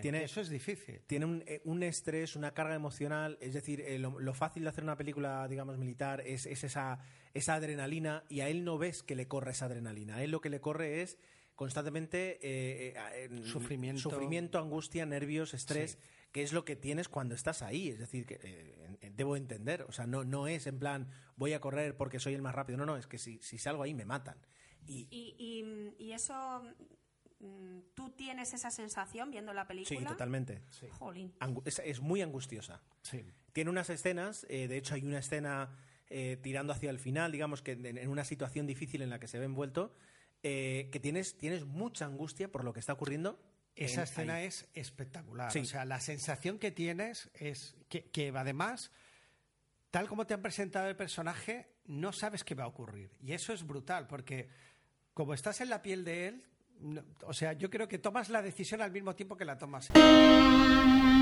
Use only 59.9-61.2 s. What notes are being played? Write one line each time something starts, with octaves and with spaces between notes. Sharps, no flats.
C4 D#4